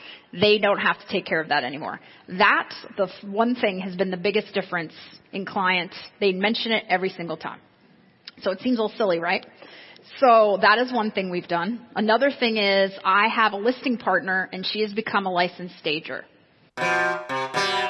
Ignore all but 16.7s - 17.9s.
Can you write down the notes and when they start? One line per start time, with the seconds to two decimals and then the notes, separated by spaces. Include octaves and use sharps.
16.77 B2 F3
17.29 C3
17.54 B2 G3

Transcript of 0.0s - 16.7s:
They don't have to take care of that anymore. That, the one thing has been the biggest difference in clients. They mention it every single time. So it seems a little silly, right? So that is one thing we've done. Another thing is I have a listing partner and she has become a licensed stager.